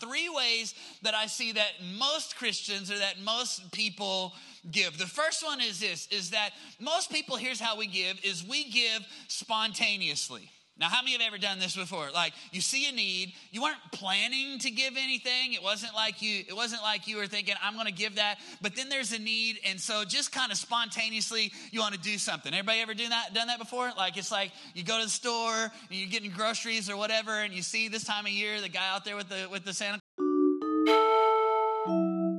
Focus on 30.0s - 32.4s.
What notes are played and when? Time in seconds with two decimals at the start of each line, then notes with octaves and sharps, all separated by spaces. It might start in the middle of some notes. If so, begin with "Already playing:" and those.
30.18 D4 F#4
30.62 D#4 A4
30.87 A4 E5 A5
31.85 F#3 E4 E5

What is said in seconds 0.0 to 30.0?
Three ways that I see that most Christians or that most people give. The first one is this is that most people here's how we give is we give spontaneously. Now, how many have ever done this before? Like you see a need, you weren't planning to give anything. It wasn't like you it wasn't like you were thinking I'm going to give that, but then there's a need and so just kind of spontaneously you want to do something. Everybody ever do that done that before? Like it's like you go to the store and you're getting groceries or whatever and you see this time of year the guy out there with the with the Santa